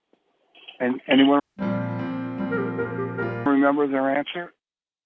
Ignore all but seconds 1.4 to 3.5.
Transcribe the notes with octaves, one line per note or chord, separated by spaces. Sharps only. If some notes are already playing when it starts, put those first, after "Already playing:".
A#2 F3 G3 C4
A#2 F3 C4
A#2 F3 G3 C4
A#4
G4
A#2 F3 C4 A#4
G4
A#2 G3 A#3 F4 A#4